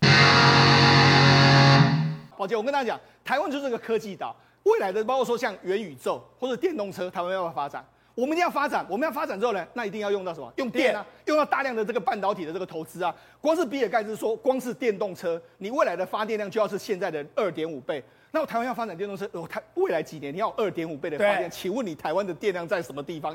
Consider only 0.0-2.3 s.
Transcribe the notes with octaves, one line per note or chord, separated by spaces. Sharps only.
C#3 A#3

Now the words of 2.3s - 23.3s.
宝杰，我跟大家讲，台湾就是个科技岛，未来的包括说像元宇宙或者电动车，台湾要不要发展？我们一定要发展，我们要发展之后呢，那一定要用到什么？用电啊，用到大量的这个半导体的这个投资啊。光是比尔盖茨说，光是电动车，你未来的发电量就要是现在的二点五倍。那台湾要发展电动车，哦，台未来几年你要二点五倍的发电，请问你台湾的电量在什么地方？